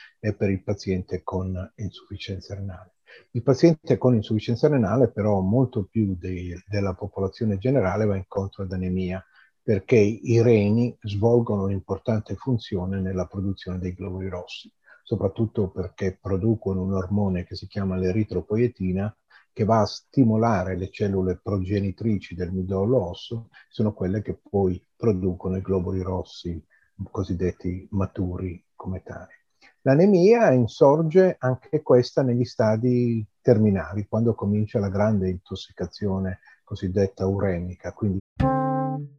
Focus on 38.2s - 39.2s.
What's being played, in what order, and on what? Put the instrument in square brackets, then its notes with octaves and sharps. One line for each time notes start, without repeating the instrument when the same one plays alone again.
[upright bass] D3 [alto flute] C4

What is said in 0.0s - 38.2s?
e per il paziente con insufficienza renale. Il paziente con insufficienza renale però molto più di, della popolazione generale va incontro ad anemia perché i reni svolgono un'importante funzione nella produzione dei globuli rossi, soprattutto perché producono un ormone che si chiama l'eritropoietina che va a stimolare le cellule progenitrici del midollo osso, sono quelle che poi producono i globuli rossi cosiddetti maturi come tali. L'anemia insorge anche questa negli stadi terminali, quando comincia la grande intossicazione cosiddetta uremica, quindi